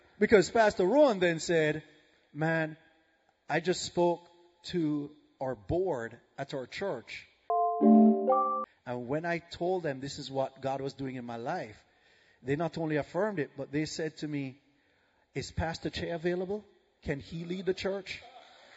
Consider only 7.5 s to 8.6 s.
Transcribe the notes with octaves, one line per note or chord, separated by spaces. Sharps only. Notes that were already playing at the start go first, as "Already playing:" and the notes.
Already playing: A4 F5 C6
A3 D4 G4 D5 F5
C5 G5 D6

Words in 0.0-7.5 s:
Because Pastor Rowan then said, man, I just spoke to our board at our church.